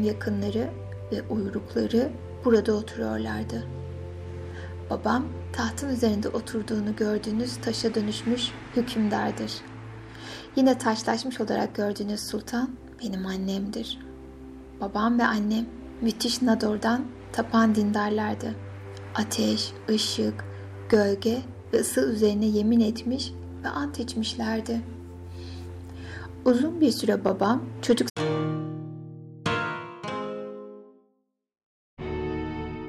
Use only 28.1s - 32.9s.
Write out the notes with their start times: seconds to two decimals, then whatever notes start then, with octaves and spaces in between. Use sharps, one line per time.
28.16 A#2 D#3 D5
29.46 F4 A#4 B4 C#5 D#5 E5
30.03 G#3 C4
31.99 D1 D#2 D#4 F#4 A4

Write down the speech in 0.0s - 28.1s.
yakınları ve uyrukları burada oturuyorlardı. Babam tahtın üzerinde oturduğunu gördüğünüz taşa dönüşmüş hükümdardır. Yine taşlaşmış olarak gördüğünüz sultan benim annemdir. Babam ve annem müthiş Nador'dan tapan dindarlardı. Ateş, ışık, gölge ve ısı üzerine yemin etmiş ve ant içmişlerdi. Uzun bir süre babam çocuk